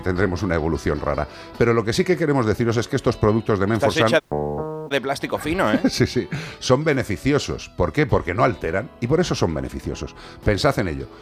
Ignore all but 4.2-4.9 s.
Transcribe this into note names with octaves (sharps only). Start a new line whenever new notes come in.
D2
D#3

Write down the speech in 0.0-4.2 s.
tendremos una evolución rara. Pero lo que sí que queremos deciros es que estos productos de Estás Menforsan hecha